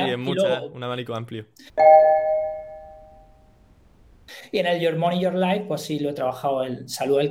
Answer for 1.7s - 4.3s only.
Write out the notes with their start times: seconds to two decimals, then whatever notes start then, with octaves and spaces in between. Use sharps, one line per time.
1.78 D#5 G5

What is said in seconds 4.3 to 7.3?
Y en el Your Money, Your Life, pues sí, lo he trabajado en salud el